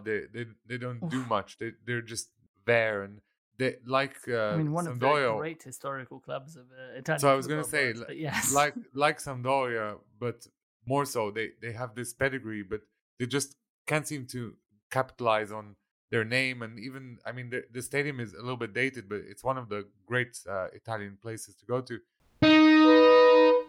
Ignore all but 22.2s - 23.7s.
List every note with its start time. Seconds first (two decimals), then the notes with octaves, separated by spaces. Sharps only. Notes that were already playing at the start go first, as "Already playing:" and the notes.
22.43 D#4
22.87 B4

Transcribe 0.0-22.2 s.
They they they don't do much. They they're just there, and they like uh, I mean, one of the great historical clubs of uh, Italian. So I was gonna say, Boaz, but yes, like like Sampdoria, but more so. They they have this pedigree, but they just can't seem to capitalize on their name. And even, I mean, the, the stadium is a little bit dated, but it's one of the great uh, Italian places to go to.